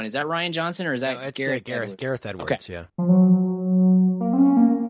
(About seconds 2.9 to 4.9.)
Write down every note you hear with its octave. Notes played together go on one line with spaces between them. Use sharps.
F3
F#3
A#3
C4
C#4
A#3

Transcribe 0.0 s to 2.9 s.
Is that Rian Johnson or is that No, uh, Gareth Gareth- Edwards? Gareth Edwards, yeah.